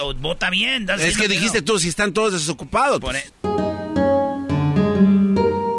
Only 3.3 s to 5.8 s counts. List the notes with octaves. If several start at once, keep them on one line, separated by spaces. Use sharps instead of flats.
G#4
D#4
C#4
D3
G#3
G3
A#4